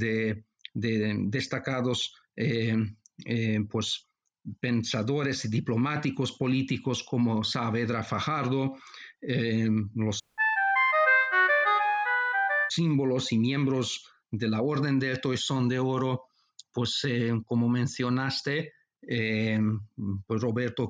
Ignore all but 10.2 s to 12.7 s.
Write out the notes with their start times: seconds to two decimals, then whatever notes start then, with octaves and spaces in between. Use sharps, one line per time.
10.39 A5
10.56 G5
10.76 C6
10.92 D#5
11.06 C5
11.32 F#4
11.49 D5
11.66 G#4
11.79 G#5
12.06 B4
12.33 G5
12.49 D5